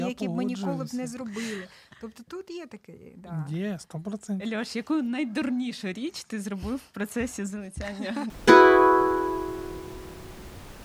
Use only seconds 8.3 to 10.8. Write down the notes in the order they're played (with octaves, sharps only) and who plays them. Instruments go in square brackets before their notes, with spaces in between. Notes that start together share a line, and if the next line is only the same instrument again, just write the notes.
[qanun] E4 F#4 G#4 B4